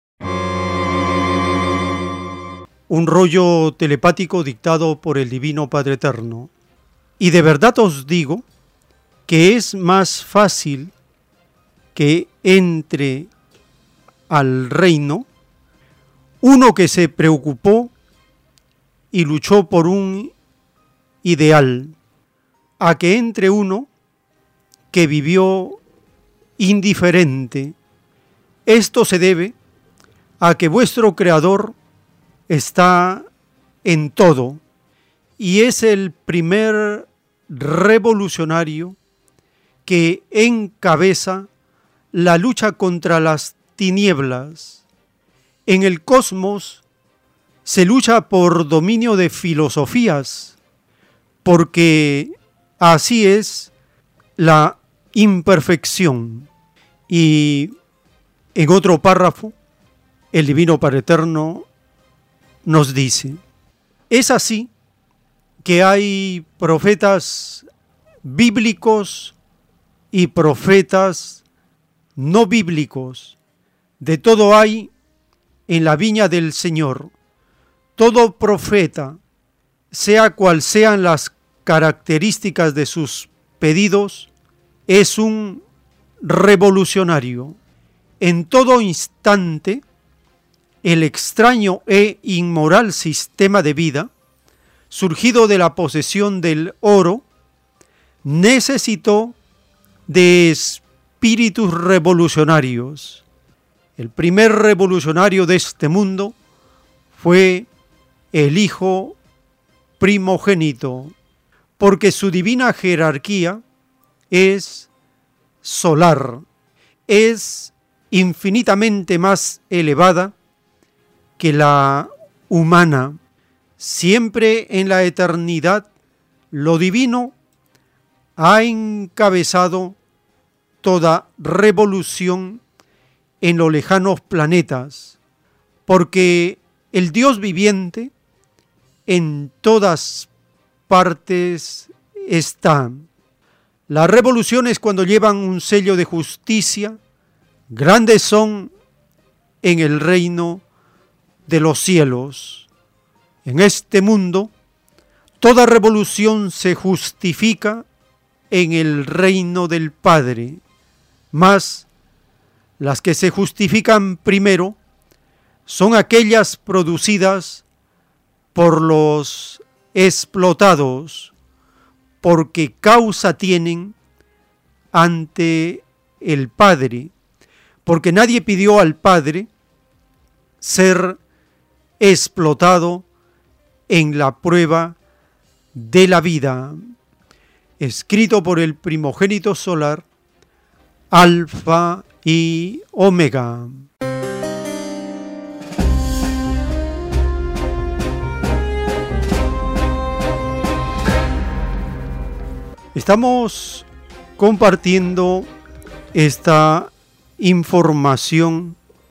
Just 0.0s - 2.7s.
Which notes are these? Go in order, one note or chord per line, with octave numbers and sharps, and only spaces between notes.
F#2 F3 C#4 C6 D6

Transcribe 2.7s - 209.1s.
un rollo telepático dictado por el Divino Padre Eterno. Y de verdad os digo que es más fácil que entre al reino uno que se preocupó y luchó por un ideal, a que entre uno que vivió indiferente. Esto se debe a que vuestro Creador está en todo y es el primer revolucionario que encabeza la lucha contra las tinieblas. En el cosmos se lucha por dominio de filosofías, porque así es la imperfección. Y en otro párrafo, el Divino Padre Eterno nos dice, es así que hay profetas bíblicos y profetas no bíblicos. De todo hay en la viña del Señor. Todo profeta, sea cual sean las características de sus pedidos, es un revolucionario. En todo instante, el extraño e inmoral sistema de vida, surgido de la posesión del oro, necesitó de espíritus revolucionarios. El primer revolucionario de este mundo fue el Hijo primogénito, porque su divina jerarquía es solar, es infinitamente más elevada que la humana. Siempre en la eternidad, lo divino ha encabezado toda revolución en los lejanos planetas, porque el Dios viviente en todas partes está. Las revoluciones cuando llevan un sello de justicia, grandes son en el reino de los cielos. En este mundo, toda revolución se justifica en el reino del Padre, mas las que se justifican primero son aquellas producidas por los explotados, porque causa tienen ante el Padre, porque nadie pidió al Padre ser explotado en la prueba de la vida, escrito por el primogénito solar, Alfa y Omega. Estamos compartiendo esta información